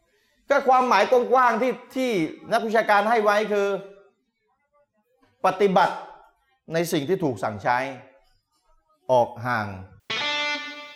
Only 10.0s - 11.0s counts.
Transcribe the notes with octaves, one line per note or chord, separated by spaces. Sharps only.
A3
B3
D4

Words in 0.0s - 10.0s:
ก็ความหมายกว้างๆที่ที่นักวิชาการให้ไว้คือปฏิบัติในสิ่งที่ถูกสั่งใช้ออกห่าง